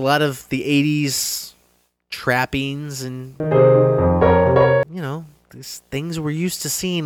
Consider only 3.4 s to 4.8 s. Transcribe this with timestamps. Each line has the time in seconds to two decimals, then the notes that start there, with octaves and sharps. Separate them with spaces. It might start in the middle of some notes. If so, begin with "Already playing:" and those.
Already playing: D#3
3.51 C3 G#4 C5
3.75 D#3
3.98 F2
4.21 F2 A#4 C#5
4.45 C3
4.56 A#4 C#5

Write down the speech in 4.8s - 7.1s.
you know, these things we're used to seeing